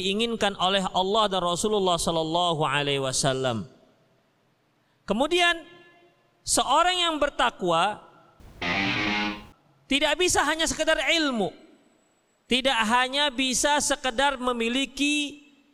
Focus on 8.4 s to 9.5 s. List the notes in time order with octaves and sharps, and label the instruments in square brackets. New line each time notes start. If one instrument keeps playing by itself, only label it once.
[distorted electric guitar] F2
G2
B2
G#2
G#2